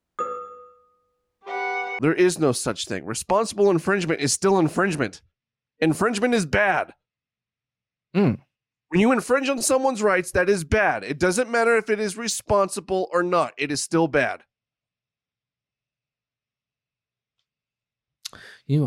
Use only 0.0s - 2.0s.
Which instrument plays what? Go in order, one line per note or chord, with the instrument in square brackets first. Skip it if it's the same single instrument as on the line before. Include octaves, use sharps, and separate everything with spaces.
[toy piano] B4 D#6
[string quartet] G4 B4 F#5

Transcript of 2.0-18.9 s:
there is no such thing. Responsible infringement is still infringement. Infringement is bad. Mm. When you infringe on someone's rights, that is bad. It doesn't matter if it is responsible or not. It is still bad. You